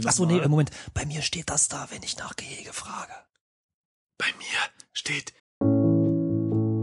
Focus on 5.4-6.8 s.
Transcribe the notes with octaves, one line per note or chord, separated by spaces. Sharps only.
A2 C#4
E3
E3
A2
A2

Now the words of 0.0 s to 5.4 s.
die Achso, noch nee, mal. äh, Moment. Bei mir steht das da, wenn ich nach Gehege frage. Bei mir steht,